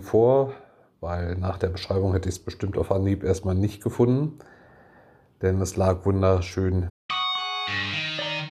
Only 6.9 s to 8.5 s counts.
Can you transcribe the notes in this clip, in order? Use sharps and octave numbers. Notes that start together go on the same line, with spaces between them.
F#5 C#6 D#6
G#4 C#6
G2
D#3
D5 A#5